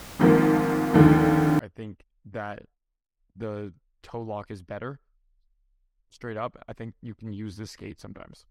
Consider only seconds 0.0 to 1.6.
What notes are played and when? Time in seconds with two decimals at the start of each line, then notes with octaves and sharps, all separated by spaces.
0.19 G#1 G#2 F3 A#3
0.94 D#2 D3 F3